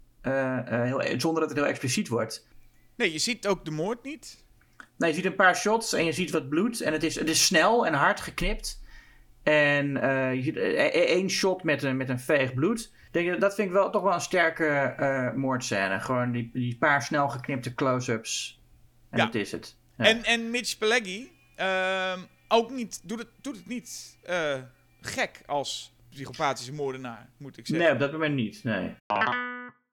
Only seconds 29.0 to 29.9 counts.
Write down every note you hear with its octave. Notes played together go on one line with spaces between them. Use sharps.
G#2
G2
A3
B2
B3